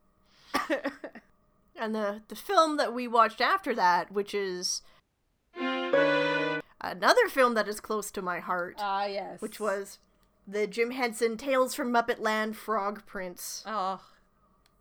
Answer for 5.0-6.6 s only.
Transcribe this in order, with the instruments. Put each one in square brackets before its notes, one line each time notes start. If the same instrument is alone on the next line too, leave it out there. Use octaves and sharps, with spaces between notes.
[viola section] C4 F4
[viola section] D#3 D4 B4 [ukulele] C#5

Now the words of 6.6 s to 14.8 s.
another film that is close to my heart, Ah, yes. which was the Jim Henson Tales from Muppet Land Frog Prince. Oh.